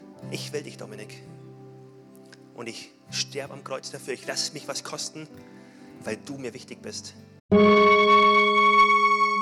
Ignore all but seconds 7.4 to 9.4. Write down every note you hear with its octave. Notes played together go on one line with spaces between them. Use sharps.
G#3 C#6